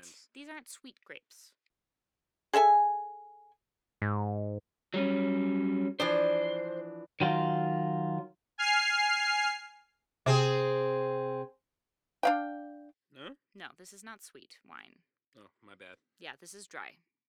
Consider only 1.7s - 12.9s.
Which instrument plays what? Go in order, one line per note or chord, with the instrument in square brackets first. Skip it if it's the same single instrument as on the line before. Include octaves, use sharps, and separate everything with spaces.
[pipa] G#4 A4 E5 G#5
[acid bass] G#2
[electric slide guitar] F#3 G3 C#4
[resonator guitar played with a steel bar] E3 F3 D4 [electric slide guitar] C5
[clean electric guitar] D#3 F#3 F4
[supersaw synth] G#5 F6 C7
[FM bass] C3 [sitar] C4 G#4
[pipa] D4 F5 G5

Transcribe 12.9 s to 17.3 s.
No? No, this is not sweet wine. Oh, my bad. Yeah, this is dry.